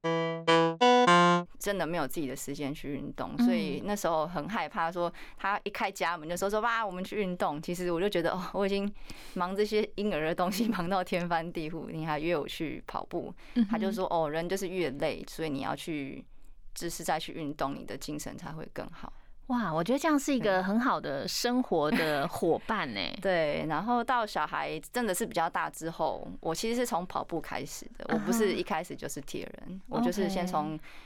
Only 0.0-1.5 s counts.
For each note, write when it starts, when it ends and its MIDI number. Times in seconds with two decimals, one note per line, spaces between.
0.04 0.41 52
0.47 0.69 52
0.81 1.04 59
1.07 1.37 53